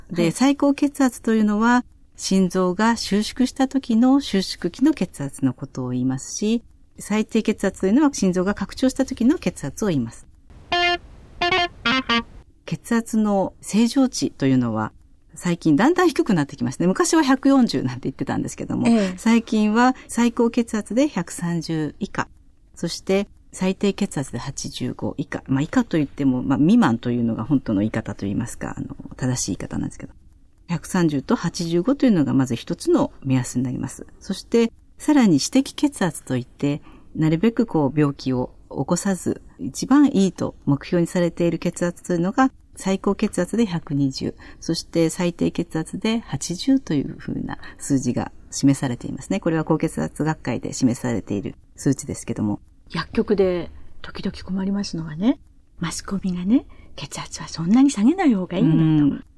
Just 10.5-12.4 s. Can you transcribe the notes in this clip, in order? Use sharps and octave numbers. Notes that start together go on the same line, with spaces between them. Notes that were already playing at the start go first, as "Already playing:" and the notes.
F4
F4
F#4
F4
A#3
C4
A#3